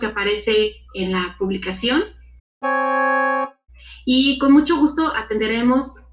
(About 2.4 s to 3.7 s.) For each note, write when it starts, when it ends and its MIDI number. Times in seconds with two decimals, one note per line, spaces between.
2.63 3.44 60
2.63 3.44 73
2.63 3.44 80